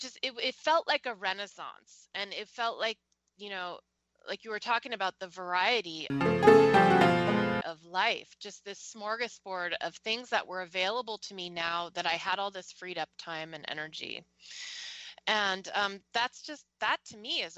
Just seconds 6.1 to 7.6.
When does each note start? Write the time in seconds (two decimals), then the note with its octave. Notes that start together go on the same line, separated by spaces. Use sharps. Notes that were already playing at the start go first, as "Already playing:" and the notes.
Already playing: C#3
6.21 F3
6.26 A3
6.43 G#4
6.47 C#3 A3 A4
6.74 F3 G3 A3 G4
6.90 F#4
7.01 B2 F3 F4
7.27 G#3 B3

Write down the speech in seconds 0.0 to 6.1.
just, it, it felt like a renaissance. And it felt like, you know, like you were talking about the variety